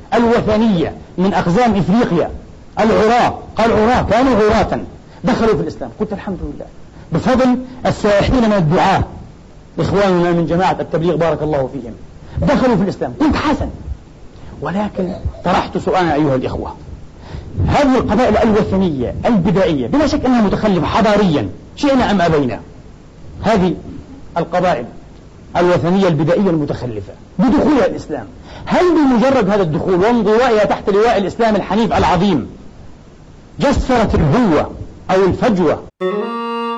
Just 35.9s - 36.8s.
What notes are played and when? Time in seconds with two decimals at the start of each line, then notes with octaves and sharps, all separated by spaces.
36.01 F#3
36.11 G#3
36.21 A#3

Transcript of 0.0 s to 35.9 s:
الوثنية من أقزام إفريقيا العراة قال عراة كانوا عراة دخلوا في الإسلام. قلت الحمد لله. بفضل السائحين من الدعاة إخواننا من جماعة التبليغ بارك الله فيهم دخلوا في الإسلام. قلت حسن. ولكن طرحت سؤالا أيها الإخوة. هذه القبائل الوثنية البدائية بلا شك أنها متخلفة حضاريا شئنا أم أبينا؟ هذه القبائل الوثنية البدائية المتخلفة بدخولها الإسلام. هل بمجرد هذا الدخول وانضوائها تحت لواء الإسلام الحنيف العظيم جسرت الهوة أو الفجوة